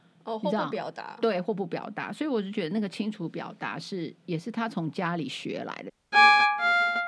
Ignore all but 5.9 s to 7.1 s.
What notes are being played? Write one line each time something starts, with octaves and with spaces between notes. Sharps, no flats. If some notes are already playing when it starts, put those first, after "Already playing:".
G#5 D6
F5